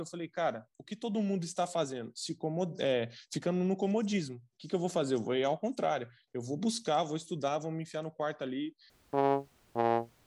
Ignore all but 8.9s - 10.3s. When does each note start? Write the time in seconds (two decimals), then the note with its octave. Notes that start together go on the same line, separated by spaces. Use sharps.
9.13 C#3
9.76 A#2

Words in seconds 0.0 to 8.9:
Eu falei, cara, o que todo mundo está fazendo? Se comod... é, ficando no comodismo. O que, que eu vou fazer? Eu vou ir ao contrário. Eu vou buscar, vou estudar, vou me enfiar no quarto ali